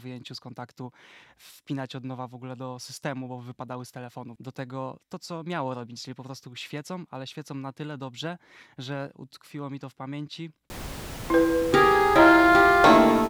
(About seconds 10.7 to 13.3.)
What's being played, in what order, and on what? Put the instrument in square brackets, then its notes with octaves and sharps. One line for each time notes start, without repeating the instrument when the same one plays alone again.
[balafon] E4 B4
[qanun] G4 A#4 A#5 [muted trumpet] G#4
[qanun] E4 G5 [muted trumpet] F4 [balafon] C#5 D#5 A#5
[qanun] G4
[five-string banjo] D#3 E4 [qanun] A3 [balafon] A#3 D4